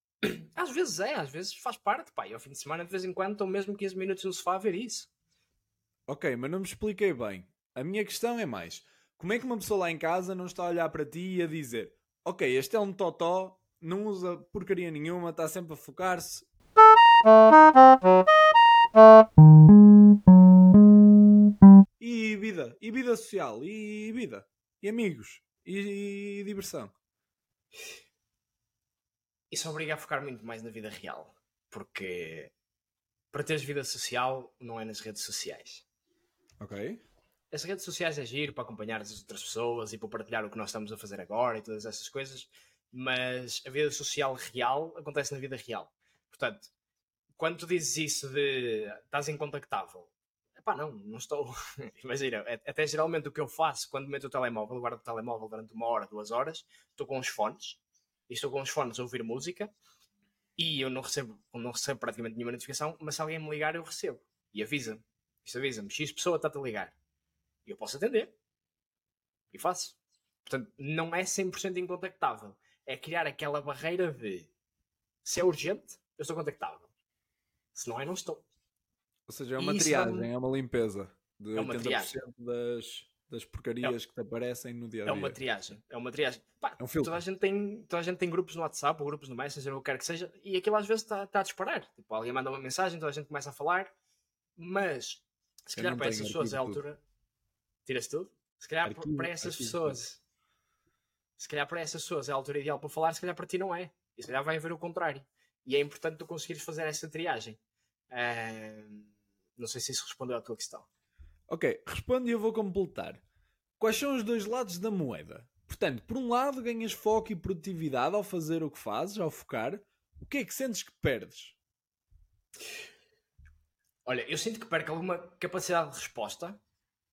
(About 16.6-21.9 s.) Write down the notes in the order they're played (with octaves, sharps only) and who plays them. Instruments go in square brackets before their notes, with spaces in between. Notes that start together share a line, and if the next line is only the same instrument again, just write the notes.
[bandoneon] A4
A#5
A3
D#4
C4
F#3
D#5
A#5
A3
[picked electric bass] D#3
G#3
F#3
G#3
G3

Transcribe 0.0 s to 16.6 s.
Às vezes é, às vezes faz parte, pá, e ao fim de semana de vez em quando estou mesmo 15 minutos no sofá a ver isso. Ok, mas não me expliquei bem. A minha questão é mais: como é que uma pessoa lá em casa não está a olhar para ti e a dizer, ok, este é um totó, não usa porcaria nenhuma, está sempre a focar-se,